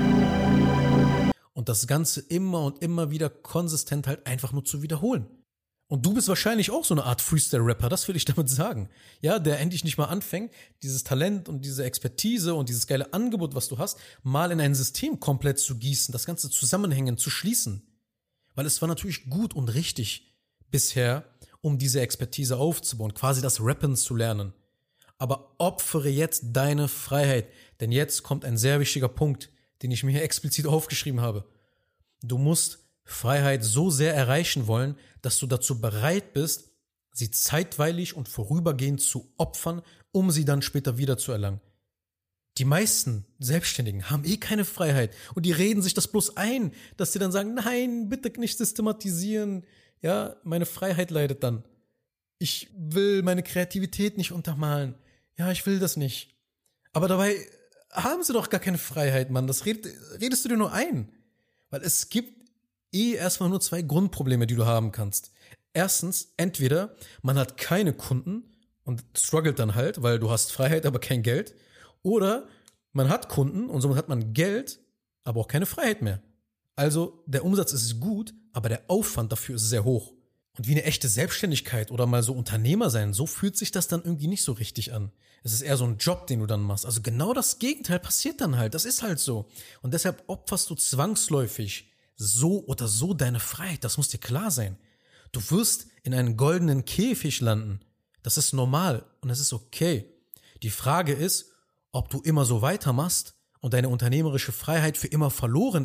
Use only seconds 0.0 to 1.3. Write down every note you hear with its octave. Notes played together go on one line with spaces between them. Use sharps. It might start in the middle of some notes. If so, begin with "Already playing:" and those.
Already playing: E2 C#3 G3 B3 G5 B5
G5 B5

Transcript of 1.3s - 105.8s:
und das Ganze immer und immer wieder konsistent halt einfach nur zu wiederholen. Und du bist wahrscheinlich auch so eine Art Freestyle-Rapper, das will ich damit sagen. Ja, der endlich nicht mal anfängt, dieses Talent und diese Expertise und dieses geile Angebot, was du hast, mal in ein System komplett zu gießen, das Ganze zusammenhängen, zu schließen. Weil es war natürlich gut und richtig bisher, um diese Expertise aufzubauen, quasi das Rappen zu lernen. Aber opfere jetzt deine Freiheit, denn jetzt kommt ein sehr wichtiger Punkt, den ich mir hier explizit aufgeschrieben habe. Du musst Freiheit so sehr erreichen wollen, dass du dazu bereit bist, sie zeitweilig und vorübergehend zu opfern, um sie dann später wieder zu erlangen. Die meisten Selbstständigen haben eh keine Freiheit und die reden sich das bloß ein, dass sie dann sagen, nein, bitte nicht systematisieren. Ja, meine Freiheit leidet dann. Ich will meine Kreativität nicht untermalen. Ja, ich will das nicht. Aber dabei haben sie doch gar keine Freiheit, Mann. Das redest du dir nur ein. Weil es gibt eh erstmal nur zwei Grundprobleme, die du haben kannst. Erstens, entweder man hat keine Kunden und struggelt dann halt, weil du hast Freiheit, aber kein Geld. Oder man hat Kunden und somit hat man Geld, aber auch keine Freiheit mehr. Also der Umsatz ist gut, aber der Aufwand dafür ist sehr hoch. Und wie eine echte Selbstständigkeit oder mal so Unternehmer sein, so fühlt sich das dann irgendwie nicht so richtig an. Es ist eher so ein Job, den du dann machst. Also genau das Gegenteil passiert dann halt. Das ist halt so. Und deshalb opferst du zwangsläufig so oder so deine Freiheit, das muss dir klar sein. Du wirst in einen goldenen Käfig landen. Das ist normal und es ist okay. Die Frage ist, ob du immer so weitermachst und deine unternehmerische Freiheit für immer verloren